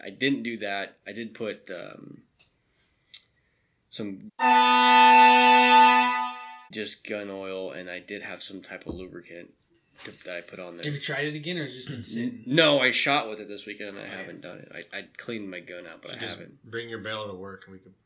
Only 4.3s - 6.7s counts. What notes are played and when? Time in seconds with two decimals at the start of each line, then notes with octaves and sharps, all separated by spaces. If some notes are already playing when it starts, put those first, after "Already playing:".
4.41 B3 A5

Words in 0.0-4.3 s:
I didn't do that. I did put um, some